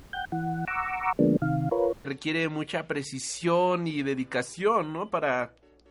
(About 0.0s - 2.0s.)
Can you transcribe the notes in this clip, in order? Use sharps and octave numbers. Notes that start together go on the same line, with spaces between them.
F#5 G5 G6
E3 F#5
F#5 A#5 C#6 D6 E6
D3 F3 G#3 A#3 B3 D4
C3 D#3 F5
F4 A#4 B4 C#5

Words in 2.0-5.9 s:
requiere mucha precisión y dedicación, ¿no? Para